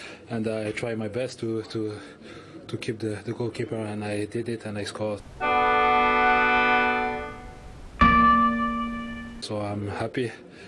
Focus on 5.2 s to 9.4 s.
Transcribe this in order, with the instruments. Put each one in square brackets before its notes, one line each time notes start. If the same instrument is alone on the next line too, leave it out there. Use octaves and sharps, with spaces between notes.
[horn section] B3 D4 F#4 A4
[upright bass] A#3 [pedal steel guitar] D5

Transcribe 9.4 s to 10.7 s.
So I'm happy.